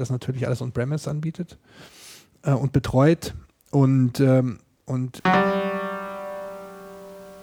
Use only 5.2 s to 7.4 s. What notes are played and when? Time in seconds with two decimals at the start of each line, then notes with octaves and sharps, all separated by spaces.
5.25 F#3
5.34 G3